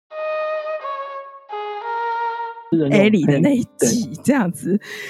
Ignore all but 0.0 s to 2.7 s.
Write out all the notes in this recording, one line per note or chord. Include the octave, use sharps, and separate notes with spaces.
D#5
C#5
G#4
A#4